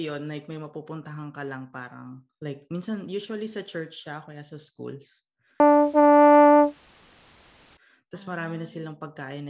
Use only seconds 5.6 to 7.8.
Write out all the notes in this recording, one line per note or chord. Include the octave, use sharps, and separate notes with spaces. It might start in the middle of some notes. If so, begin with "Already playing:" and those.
Already playing: D4
D4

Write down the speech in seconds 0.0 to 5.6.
yon like may mapupuntahan ka lang parang, like, minsan, usually sa church siya, kaya sa schools.